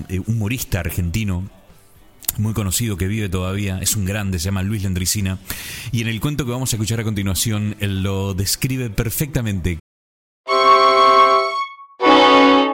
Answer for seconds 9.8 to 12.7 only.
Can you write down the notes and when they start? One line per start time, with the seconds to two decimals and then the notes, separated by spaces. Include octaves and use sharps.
10.49 G4 C5 E5 C#6
12.02 C#4 D#4 F#4 A4 B4